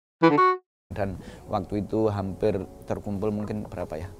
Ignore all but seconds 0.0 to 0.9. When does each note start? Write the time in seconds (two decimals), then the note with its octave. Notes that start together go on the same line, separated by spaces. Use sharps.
0.23 E3
0.30 D3
0.37 F#4